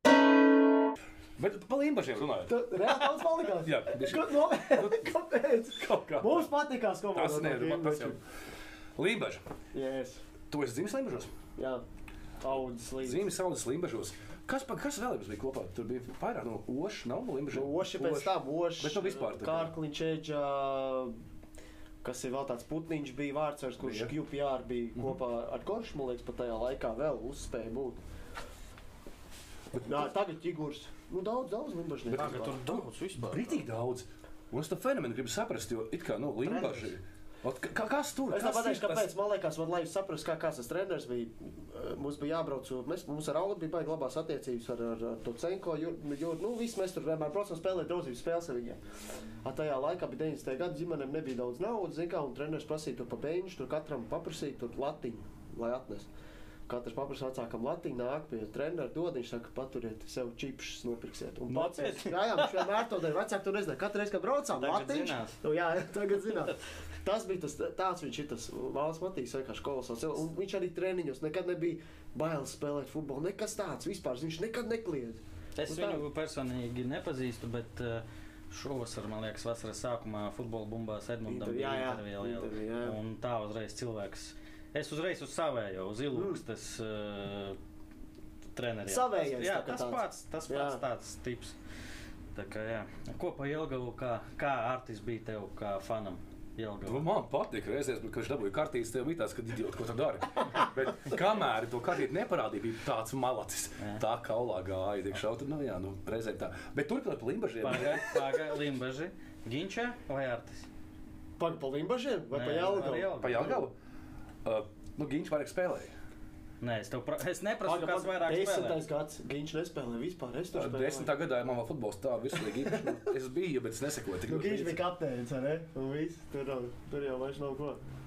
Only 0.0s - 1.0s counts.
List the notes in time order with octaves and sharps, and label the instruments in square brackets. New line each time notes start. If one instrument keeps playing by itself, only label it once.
[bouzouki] A3 C#4 D#4 B4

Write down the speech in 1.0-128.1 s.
Bet par limbažiem runājot. Tu reāli daudz palikās? Jā. Ko, no, kāpēc? Kaut kā. Mums patīkās. Tas nē, man tas jau. Limbaži. Yes. Tu esi dzimis limbažos? Jā. Audzis līdzi. Zīmes saudas limbažos. Kas, pa- kas vēl jums bija kopā? Tur bija vairāk no oša, nav no limbažiem. Nu, Oši pēc tam, oši. Bet nu vispār Kārkliņš, Eģa, kas ir vēl tāds putniņš, bija vārds, kurš Bija. QPR bija kopā ar Koršu, man liekas, pat tajā laikā vēl uzspēja būt. Nā, tagad ķigurs. Nu, daudz, daudz limbažnieku. Tagad tur daudz vispār. Brītīgi daudz. Un es to fenomenu gribu saprast, jo it kā, nu, Limbaži. Ot, ka- Kas tur Es ir tas- kāpēc. Man liekas, man, lai saprastu, kā kāds tas treneris bija. eh, Mums bija jābrauc, mēs, mums ar Aulu bija baigi labās attiecības ar, ar, ar to Cenko. Jo, nu, visi mēs tur vienmēr braucam spēlēt draudzības spēles ar viņiem. A, tajā laikā bija 90. gada ģimenēm nebija daudz naudas, zin kā, un treneris prasīja tur pa beņģu, tur katram paprasīja tur latiņu, lai atnes. Katrs paprasa vecākam latiņu, nāk pie trenera, dod, viņš saka, paturiet sev čipšus, nopirksiet. Un pats, jā, jā, viņš vienmēr to dara. Vecāki to nezināja. Katru reizi, kad braucām, latiņš. Nu, jā, tagad zināt. Tas bija tas, tāds viņš ir. Tas Vāls Matīs vienkārši kolosāls. Un viņš arī treniņos nekad nebija bailes spēlēt futbolu. Nekas tāds vispār. Viņš nekad nekliedz. Es tā. viņu personīgi nepazīstu, bet uh, šovasar, man liekas, vasaras sākumā futbola bumbās Edmundam Interviju, jā, jā. liela. Interviju, jā. Un tā uzreiz cilvēks. Es uzreiz uz savējo, uz ilūgstas uh, treneriem. Savējais Jā, tas tāds. pats, tas Jā. pats tāds tips. Tā kā jā. Ko pa Jelgavu, kā, kā artis bija tev, kā fanam? Nu, Jelgavu. man patīk, reizēs, kad viņš dabūja kartītes, tev bija tāds, ka idiot, ko tu dari. Bet kamēr to kartīti neparādīja, bija tāds malacis. Jā. Tā kaulā gāja, tiek šauta, nu jā, nu, reizēm tā. Bet turpinot par limbažiem. Pagaid, pagaid, Limbaži, Ginčā vai Artis? Pagaidām, pa limbažiem vai Nē, pa Jelgavu? Jelgavu. Pa Jāgavu? Uh, nu, Giņš vairāk spēlēja. Nē, es, tev pra... es neprasu, kas vairāk spēlē. Desmitais gads. Viņš nespēlē vispār. Es tur spēlēju. Desmitā gadā man vēl futbols tā vislīgi. Es biju, bet es nesekoju tik Nu, viņš bija kapteinis, vai ne? Un viss. Tur, tur jau vairs nav ko.